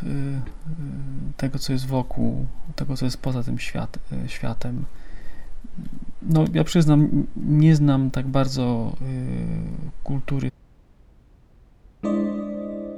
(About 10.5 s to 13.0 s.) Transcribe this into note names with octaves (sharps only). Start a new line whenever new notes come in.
G#3 D4 E4 C5 D5 D#5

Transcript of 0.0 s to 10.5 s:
y, y, tego, co jest wokół, tego, co jest poza tym świat, y, światem. No, ja przyznam, nie znam tak bardzo y, kultury